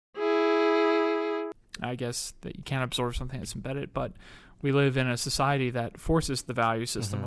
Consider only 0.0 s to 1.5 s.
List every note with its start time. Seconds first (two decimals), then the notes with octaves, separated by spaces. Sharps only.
0.18 E4 G#4